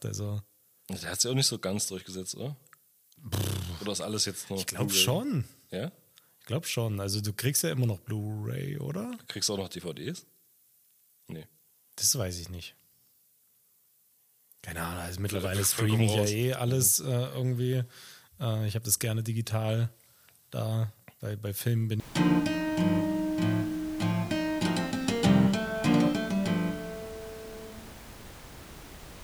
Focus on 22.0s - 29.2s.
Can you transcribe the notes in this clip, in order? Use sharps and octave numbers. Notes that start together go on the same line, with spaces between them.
D#2 D3 F3 D#4
D#4
G2 F3
A2 F3
A2 F3 F4
D#4
A2 F3 D#4
C4
C4
A#3
F2 C3 D#3 G3
A3
D#2 D3 F3 A#3
D4
C4
A3
G3
G2 F3 A3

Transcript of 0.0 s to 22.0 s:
Also, Der hat sich auch nicht so ganz durchgesetzt, oder? Oder ist alles jetzt noch ich glaube schon. Ja? Ich glaube schon. Also, du kriegst ja immer noch Blu-ray, oder? Kriegst du auch noch DVDs? Nee. Das weiß ich nicht. Keine Ahnung. Also, mittlerweile Vollkommen streame ich ja eh alles äh, irgendwie. Äh, ich habe das gerne digital da. Bei, bei Filmen bin